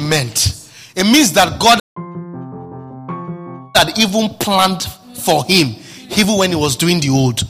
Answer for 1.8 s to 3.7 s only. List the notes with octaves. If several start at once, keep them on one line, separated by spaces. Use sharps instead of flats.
F3 C6
F3
C3
F2
C3
C3
F3 C#6
F3
C3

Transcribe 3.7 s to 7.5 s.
had even planned for him, even when he was doing the old.